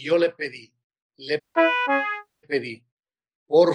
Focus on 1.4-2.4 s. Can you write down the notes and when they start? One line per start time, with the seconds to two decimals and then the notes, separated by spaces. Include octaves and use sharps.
1.57 E4 B4
1.88 C#4 G#4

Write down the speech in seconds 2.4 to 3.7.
pedí, por